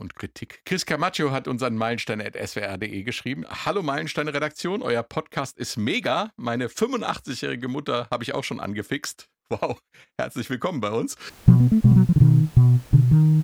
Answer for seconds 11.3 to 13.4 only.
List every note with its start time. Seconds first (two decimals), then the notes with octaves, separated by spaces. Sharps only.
11.48 B2 F3
11.60 B3
11.72 A3
11.84 B2 G#3
11.91 F3
11.96 F#3
12.09 F3
12.16 D3
12.20 B2 D#3
12.57 B2
12.93 B2 D3
13.11 D#3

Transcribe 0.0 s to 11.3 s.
und Kritik. Chris Camacho hat unseren Meilensteine.swr.de geschrieben. Hallo Meilensteine Redaktion, euer Podcast ist mega. Meine 85-jährige Mutter habe ich auch schon angefixt. Wow, herzlich willkommen bei uns.